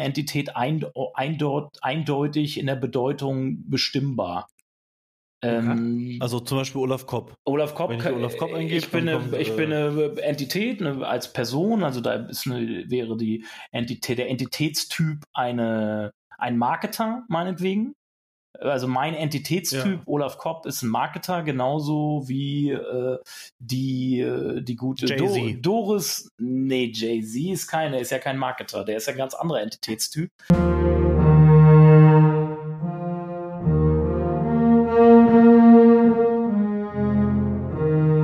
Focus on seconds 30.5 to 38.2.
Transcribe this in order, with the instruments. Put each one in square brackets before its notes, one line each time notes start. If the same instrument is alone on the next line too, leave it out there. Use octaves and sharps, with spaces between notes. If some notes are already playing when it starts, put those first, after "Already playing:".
Already playing: [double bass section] D#2 F3
D#3
F3
D#2 D#3
F3
A#3
A#3
A#3
A#3
G#3
F2 C3
D#3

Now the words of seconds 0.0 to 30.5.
Entität eindeutig in der Bedeutung bestimmbar. Ähm, also zum Beispiel Olaf Kopp. Olaf Kopp, Wenn ich, Olaf Kopp eingebe, ich bin, eine, kommt, ich bin eine Entität eine, als Person, also da ist eine, wäre die Entität, der Entitätstyp eine, ein Marketer, meinetwegen also mein Entitätstyp, ja. Olaf Kopp, ist ein Marketer, genauso wie äh, die, äh, die gute Do Doris. Nee, Jay-Z ist keine, ist ja kein Marketer, der ist ja ein ganz anderer Entitätstyp.